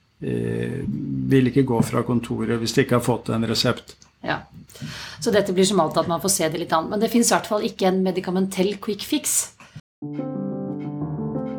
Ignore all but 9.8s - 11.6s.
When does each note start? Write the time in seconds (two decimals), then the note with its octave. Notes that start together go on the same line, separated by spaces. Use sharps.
10.02 D3
10.18 C4
10.35 G3
10.51 G3
10.68 D3
10.84 D3
11.01 D#2
11.18 A3
11.35 C4